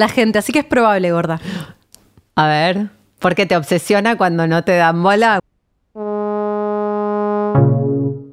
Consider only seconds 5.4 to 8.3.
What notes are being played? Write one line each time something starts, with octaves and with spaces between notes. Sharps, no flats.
G#3
A#2 C#3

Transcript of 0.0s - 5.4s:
la gente, así que es probable, gorda. A ver, ¿por qué te obsesiona cuando no te dan bola,